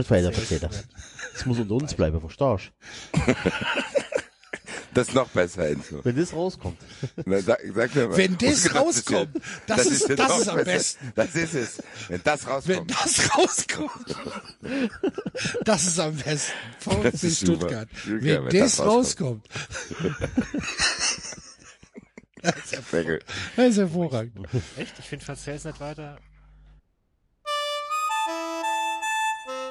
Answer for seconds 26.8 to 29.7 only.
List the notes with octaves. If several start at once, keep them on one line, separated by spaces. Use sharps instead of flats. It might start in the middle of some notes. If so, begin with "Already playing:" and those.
D5
D#6
A5
E4
A5
A5
C4